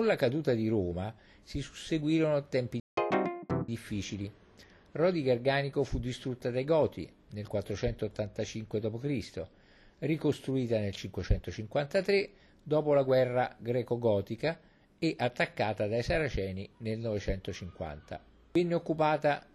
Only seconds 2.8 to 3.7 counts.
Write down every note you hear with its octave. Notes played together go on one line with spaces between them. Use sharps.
F4 G#4 A#4 C5 D#5
G3 C4 D#4 F4 F#4
F4
F#2 C3 E3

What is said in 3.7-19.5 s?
difficili. Rodi Garganico fu distrutta dai Goti nel 485 d.C., ricostruita nel 553 dopo la guerra greco-gotica e attaccata dai Saraceni nel 950. Venne occupata